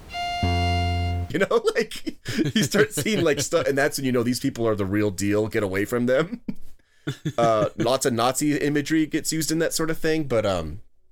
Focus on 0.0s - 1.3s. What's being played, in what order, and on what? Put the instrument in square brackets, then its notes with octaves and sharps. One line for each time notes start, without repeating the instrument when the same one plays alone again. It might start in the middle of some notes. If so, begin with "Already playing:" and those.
[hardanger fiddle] F5
[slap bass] F2